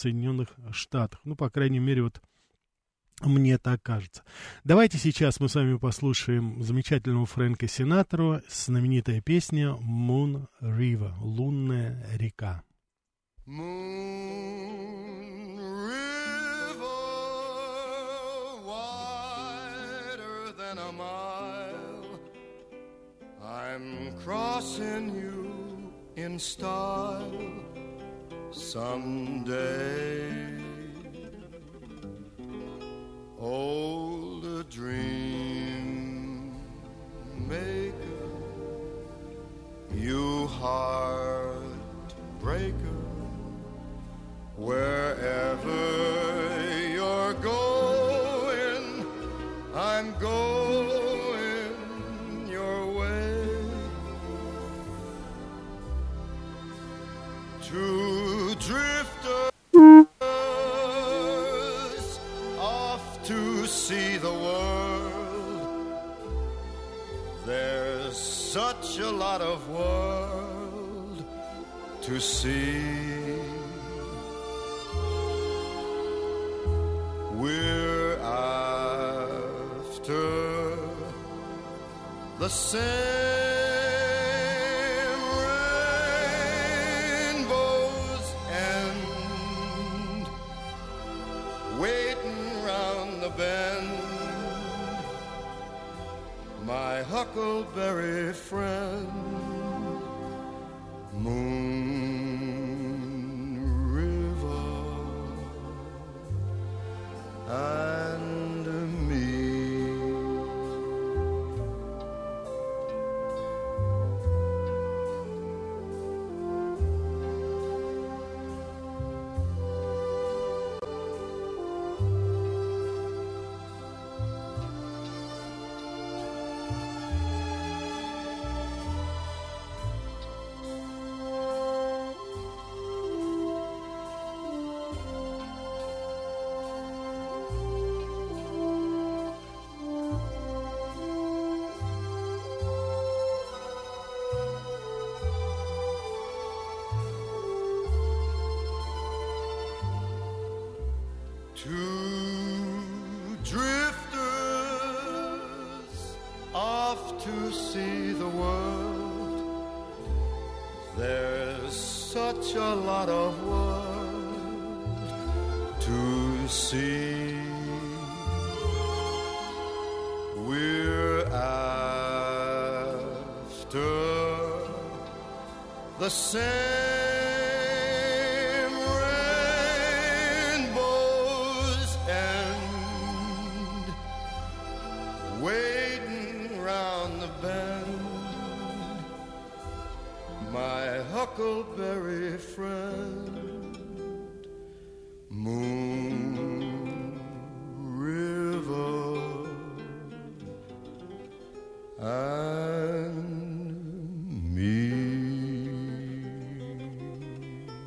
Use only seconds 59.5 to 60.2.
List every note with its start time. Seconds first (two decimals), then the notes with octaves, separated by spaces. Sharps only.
59.74 F4
59.79 D#4